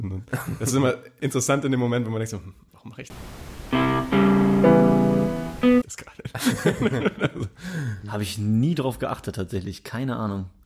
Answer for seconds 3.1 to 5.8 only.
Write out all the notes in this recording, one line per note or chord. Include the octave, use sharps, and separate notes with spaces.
C3 E4
C#3 G3
E3 B3
B3